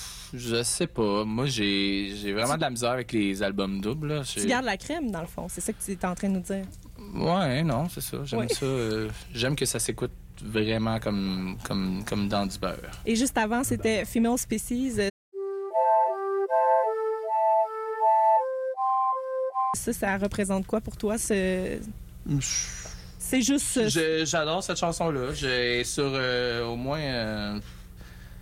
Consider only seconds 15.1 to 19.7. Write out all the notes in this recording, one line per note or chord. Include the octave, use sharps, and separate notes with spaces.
G4
C5 E5 A5
G4
C5 E5 A5
A4
E5 A5
A4
E5 A5
C5
G5 C6
C5
G5 C6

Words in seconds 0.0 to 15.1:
je sais pas. Moi, j'ai j'ai vraiment de la misère avec les albums doubles. là. Tu J'ai- gardes la crème, dans le fond. C'est ça que tu es en train de nous dire. Ouais, non, c'est ça. J'aime Ouais. ça. euh, J'aime que ça s'écoute vraiment comme, comme, comme dans du beurre. Et juste avant, c'était Female Species.